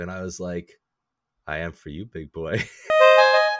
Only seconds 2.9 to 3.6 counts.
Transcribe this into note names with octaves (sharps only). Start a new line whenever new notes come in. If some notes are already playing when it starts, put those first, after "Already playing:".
Already playing: D#5
C5
G#5
D#5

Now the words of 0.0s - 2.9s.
And I was like, "I am for you, big boy."